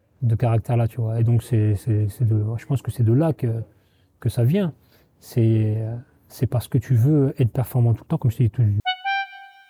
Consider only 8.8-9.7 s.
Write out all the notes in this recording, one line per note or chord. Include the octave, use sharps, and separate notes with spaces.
F#5
G5